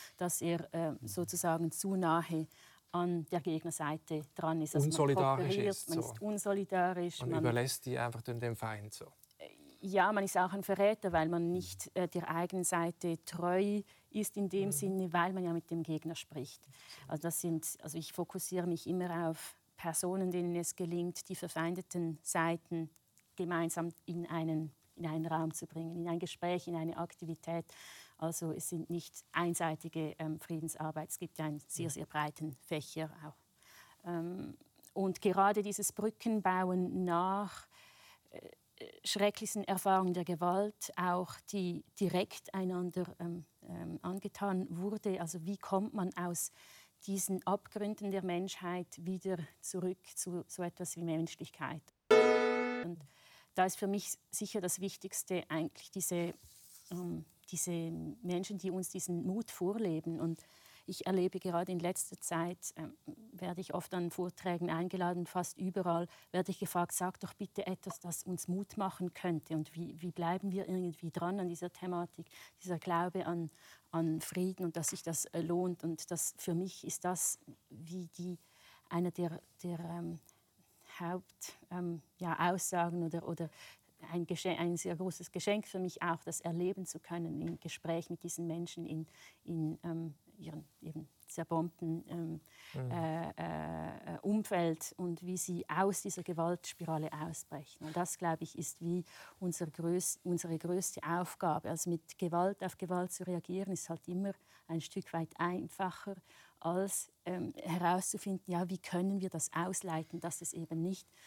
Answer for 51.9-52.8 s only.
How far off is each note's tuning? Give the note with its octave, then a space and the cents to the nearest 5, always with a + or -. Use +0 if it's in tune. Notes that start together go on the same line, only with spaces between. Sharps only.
B3 -5 A4 -10 D#5 +10